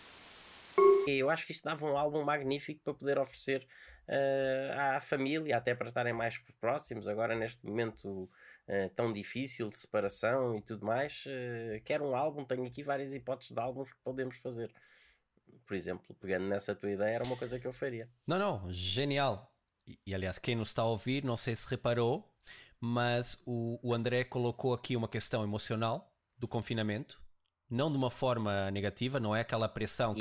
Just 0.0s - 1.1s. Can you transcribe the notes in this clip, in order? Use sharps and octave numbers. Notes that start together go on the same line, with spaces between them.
G4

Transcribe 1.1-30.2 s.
Eu acho que isto dava um álbum magnífico para poder oferecer uh, à família, até para estarem mais próximos. Agora, neste momento uh, tão difícil de separação e tudo mais, quero um álbum. Tenho aqui várias hipóteses de álbuns que podemos fazer por exemplo, pegando nessa tua ideia, era uma coisa que eu faria. Não, não, genial. E, e aliás, quem nos está a ouvir, não sei se reparou, mas o, o André colocou aqui uma questão emocional do confinamento não de uma forma negativa, não é aquela pressão que.